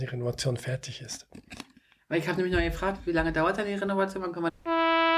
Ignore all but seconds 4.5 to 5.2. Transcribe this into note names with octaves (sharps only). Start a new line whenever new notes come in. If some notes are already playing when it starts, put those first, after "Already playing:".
E4